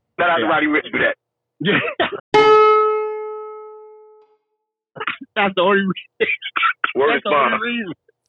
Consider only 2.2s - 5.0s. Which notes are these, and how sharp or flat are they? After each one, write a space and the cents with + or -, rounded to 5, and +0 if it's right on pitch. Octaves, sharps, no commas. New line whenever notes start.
A4 -45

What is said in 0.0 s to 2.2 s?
shout out to yeah. Roddy Ricch for that. Yeah,